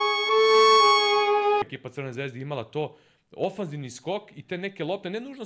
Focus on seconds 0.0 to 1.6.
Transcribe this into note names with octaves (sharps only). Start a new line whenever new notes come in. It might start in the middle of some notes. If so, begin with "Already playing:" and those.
Already playing: G#4 C#6
A4 C#6
G#4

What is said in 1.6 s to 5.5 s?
ekipa Crvene zvezde imala to, ofanzivni skok i te neke lopte, ne nužno